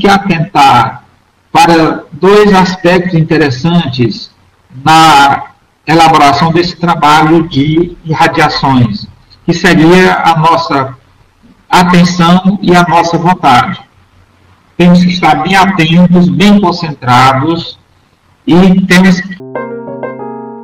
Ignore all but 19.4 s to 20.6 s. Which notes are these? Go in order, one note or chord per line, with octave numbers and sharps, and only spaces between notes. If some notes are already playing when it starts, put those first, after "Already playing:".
Already playing: C3
A#3 C5
A#4
C3 C#5
C5
A#3 G#4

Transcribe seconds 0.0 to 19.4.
que atentar para dois aspectos interessantes na elaboração desse trabalho de irradiações, que seria a nossa atenção e a nossa vontade. Temos que estar bem atentos, bem concentrados e temos